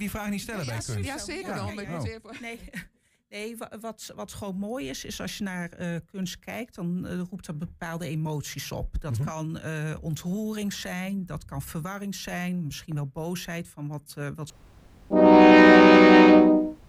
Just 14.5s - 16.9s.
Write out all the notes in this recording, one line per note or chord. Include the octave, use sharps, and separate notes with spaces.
F#3 G3 B3 D#4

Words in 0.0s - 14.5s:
die vraag niet stellen bij ja, kunst? ja, zeker wel. ja, even- Nee, nee wa- wat, wat gewoon mooi is, is als je naar eh, kunst kijkt, dan eh, roept dat bepaalde emoties op. Dat Mhm. kan eh, ontroering zijn, dat kan verwarring zijn, misschien wel boosheid van wat, eh, wat